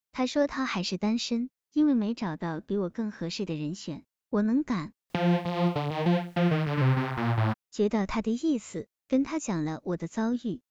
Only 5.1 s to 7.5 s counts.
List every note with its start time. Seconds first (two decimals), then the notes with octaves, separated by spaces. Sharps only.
5.14 F3
5.45 F3
5.76 D3
5.90 D#3
6.06 F3
6.36 F3
6.51 D#3
6.66 D3
6.77 D3
6.81 C3
6.96 C3
7.17 A#2
7.37 A2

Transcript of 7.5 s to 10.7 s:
觉到他的意思，跟他讲了我的遭遇。